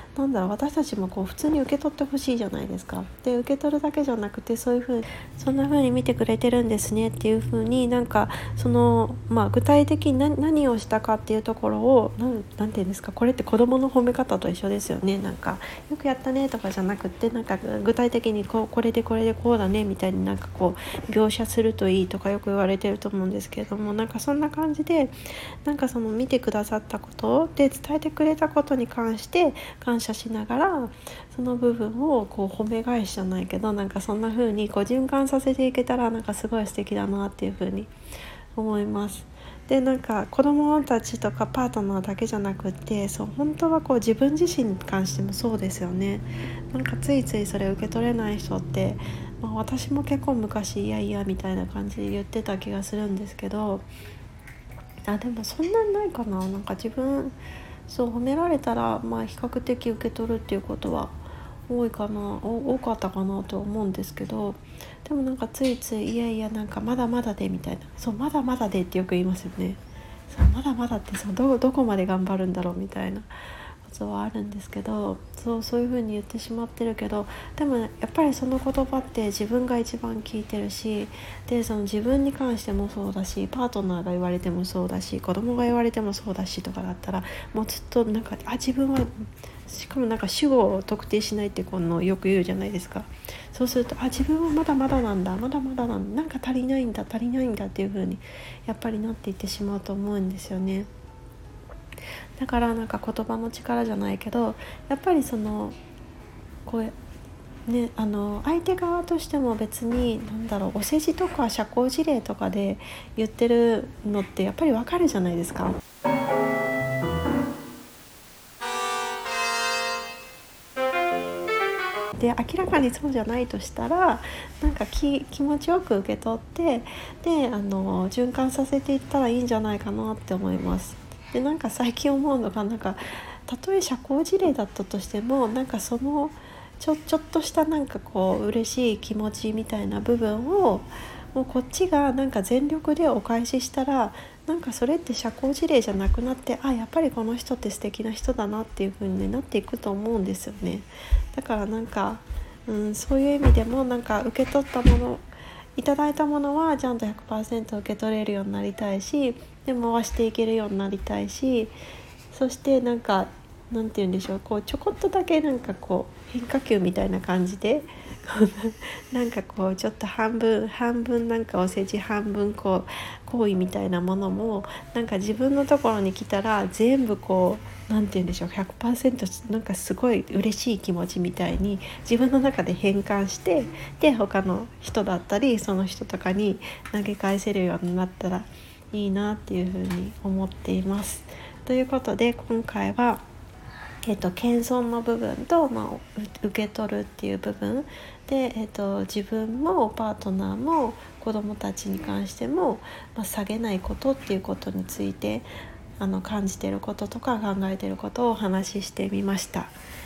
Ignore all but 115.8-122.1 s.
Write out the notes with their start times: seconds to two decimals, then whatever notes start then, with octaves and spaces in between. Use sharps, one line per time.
116.04 D#2 C3 C#5 D5 A#5 B5
116.29 G#4 C5 E5 G#5
116.81 C3
117.02 E2 D#3 F3 B4 D6
117.25 E2 G2 A#2 C#4 D#4
118.62 A#3 B3 G4 A4
119.25 G#3 A#3 C5
120.77 C4
120.93 F4
121.11 F2
121.48 A4
121.60 G4
121.79 F#4
121.94 G#3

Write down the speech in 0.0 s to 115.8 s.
なんだろう私たちもこう普通に受け取ってほしいじゃないですか。で受け取るだけじゃなくてそういう風そんな風に見てくれてるんですねっていう風になんかその、まあ、具体的に何をしたかっていうところを何て言うんですかこれって子どもの褒め方と一緒ですよねなんかよくやったねとかじゃなくってなんか具体的にこうこれでこれでこうだねみたいになんかこう描写するといいとかよく言われてると思うんですけれどもなんかそんな感じでなんかその見てくださったことで伝えてくれたことに関して感謝しながらその部分をこう褒め返しじゃないけどなんかそんな風にこう循環させていけたらなんかすごい素敵だなっていう風に思います。でなんか子供たちとかパートナーだけじゃなくってそう本当はこう自分自身に関してもそうですよね。なんかついついそれ受け取れない人って、まあ、私も結構昔いやいやみたいな感じで言ってた気がするんですけどあでもそんなにないかな。なんか自分そう褒められたら、まあ、比較的受け取るっていうことは多いかな多かったかなと思うんですけどでもなんかついついいやいやなんかまだまだでみたいなそうまだまだでってよく言いますよね。そうまだまだってそうどどこまで頑張るんだろうみたいな。ことはあるんですけどそうそういうふうに言ってしまってるけどでもやっぱりその言葉って自分が一番聞いてるしでその自分に関してもそうだしパートナーが言われてもそうだし子供が言われてもそうだしとかだったらもうずっとなんかあ自分はしかもなんか主語を特定しないってこのよく言うじゃないですかそうするとあ自分はまだまだなんだまだまだなんだなんか足りないんだ足りないんだっていう風にやっぱりなっていってしまうと思うんですよね。だからなんか言葉の力じゃないけどやっぱりそのこうね、あの相手側としても別に何だろうお世辞とか社交辞令とかで言ってるのってやっぱりわかるじゃないですか。